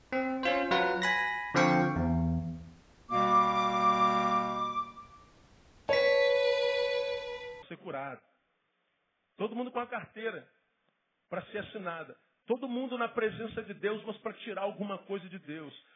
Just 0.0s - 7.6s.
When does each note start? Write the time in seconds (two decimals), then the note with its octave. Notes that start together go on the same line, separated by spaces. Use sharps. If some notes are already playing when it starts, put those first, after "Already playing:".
0.12 C4
0.43 C#4 F4 C5
0.71 F#3 F4 B4 F#5
1.02 G#5 B5 A#6
1.54 D3 F3 C4 F5 G5 C#6
1.96 E2
3.11 B2 G3 A#3 D6
5.89 B4 C#5 A5 B6